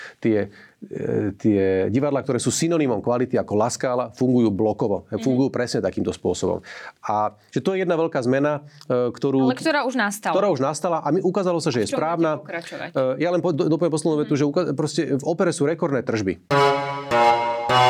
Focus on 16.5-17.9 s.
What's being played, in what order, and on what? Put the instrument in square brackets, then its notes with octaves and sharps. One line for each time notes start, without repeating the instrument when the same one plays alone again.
[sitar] C#3
A#2
B2